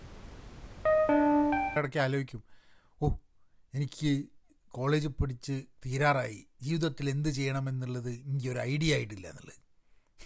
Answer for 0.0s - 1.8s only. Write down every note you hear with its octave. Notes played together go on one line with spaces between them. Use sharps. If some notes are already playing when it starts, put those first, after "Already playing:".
D#5
D4
G5